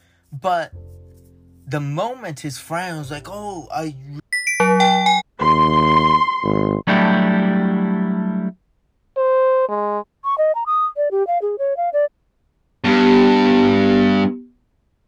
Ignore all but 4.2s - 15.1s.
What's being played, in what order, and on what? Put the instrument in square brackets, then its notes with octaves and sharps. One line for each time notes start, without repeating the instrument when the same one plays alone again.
[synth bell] B6
D7
F#3
G5
G#5
[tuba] D#2 [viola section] C6
[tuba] G#1
[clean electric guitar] F#3 G3 A3 D4 E4 G4
[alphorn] C5
G#3
[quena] C#6
D#5
A#5
D#6
D5
G4
F5
G#4
C#5
F5
D5
[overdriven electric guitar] G2 [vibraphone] B3 G4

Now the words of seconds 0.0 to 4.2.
But the moment his friend was like, "Oh, I